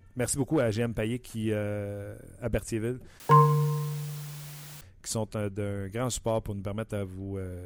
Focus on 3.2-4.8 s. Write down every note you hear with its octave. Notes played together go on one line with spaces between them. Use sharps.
D3 C6